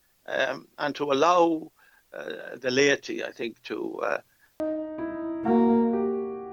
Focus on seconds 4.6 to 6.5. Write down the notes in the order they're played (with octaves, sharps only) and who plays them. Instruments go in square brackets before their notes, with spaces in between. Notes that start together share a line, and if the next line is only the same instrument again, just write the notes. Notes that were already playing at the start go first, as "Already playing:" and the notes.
Already playing: [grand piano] D#4
E4
[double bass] A#3 [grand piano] F#4
[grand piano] G4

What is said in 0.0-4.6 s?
um, and to allow uh, the laity, I think, to uh,